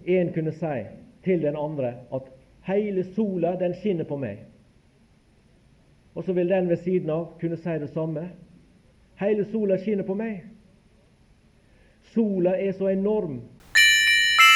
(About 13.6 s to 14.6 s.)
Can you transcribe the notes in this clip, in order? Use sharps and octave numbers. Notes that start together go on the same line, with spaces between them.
A6 A#6 D7 F#7
D7
E6 C7 E7 F#7